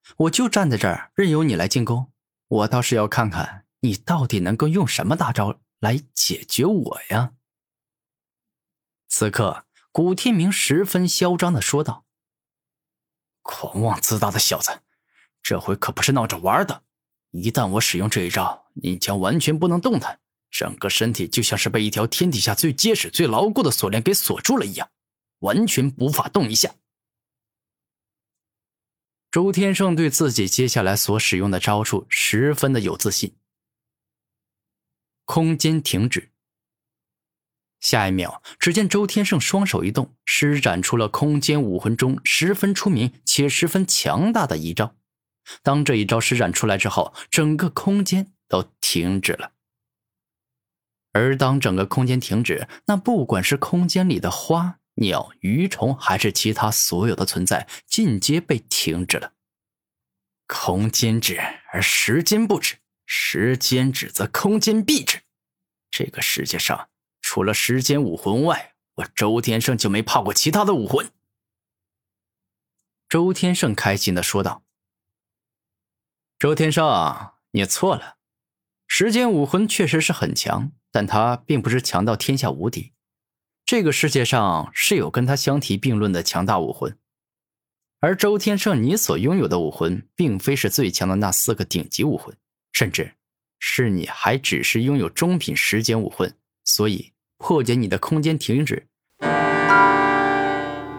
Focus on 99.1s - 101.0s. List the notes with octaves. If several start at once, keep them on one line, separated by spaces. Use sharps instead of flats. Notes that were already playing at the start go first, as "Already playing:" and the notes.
D#2 A#2 D3 E3 G4
F#4 B5 F6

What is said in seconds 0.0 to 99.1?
我就站在这儿，任由你来进攻。我倒是要看看你到底能够用什么大招来解决我呀！”此刻，古天明十分嚣张的说道。狂妄自大的小子，这回可不是闹着玩的！一旦我使用这一招，你将完全不能动弹，整个身体就像是被一条天底下最结实、最牢固的锁链给锁住了一样，完全无法动一下。周天胜对自己接下来所使用的招数十分的有自信。空间停止。下一秒，只见周天胜双手一动，施展出了空间武魂中十分出名且十分强大的一招。当这一招施展出来之后，整个空间都停止了。而当整个空间停止，那不管是空间里的花鸟鱼虫，还是其他所有的存在，尽皆被停止了。空间止而时间不止，时间止则空间必止。这个世界上。除了时间武魂外，我周天胜就没怕过其他的武魂。周天胜开心的说道：“周天胜，你错了，时间武魂确实是很强，但他并不是强到天下无敌。这个世界上是有跟他相提并论的强大武魂，而周天胜你所拥有的武魂，并非是最强的那四个顶级武魂，甚至是你还只是拥有中品时间武魂，所以。”破解你的空间停止，